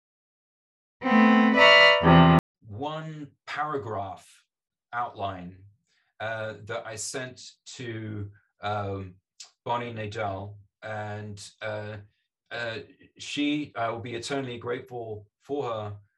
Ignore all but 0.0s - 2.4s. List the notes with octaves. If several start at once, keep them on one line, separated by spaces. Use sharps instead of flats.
A3 B3 C4
B4 D5 E5 A#5 C#6 F6
E2 C3 F3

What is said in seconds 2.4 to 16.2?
one paragraph outline uh, that I sent to um, Bonnie Nadell, and uh, uh, she I will be eternally grateful for her